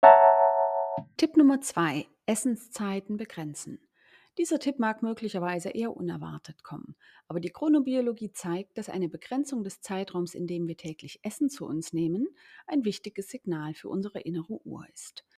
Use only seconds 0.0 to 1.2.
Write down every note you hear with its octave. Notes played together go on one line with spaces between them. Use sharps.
C#5 E5 F#5 A5 A#5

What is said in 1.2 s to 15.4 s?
Tipp Nummer 2. Essenszeiten begrenzen. Dieser Tipp mag möglicherweise eher unerwartet kommen, aber die Chronobiologie zeigt, dass eine Begrenzung des Zeitraums, in dem wir täglich Essen zu uns nehmen, ein wichtiges Signal für unsere innere Uhr ist.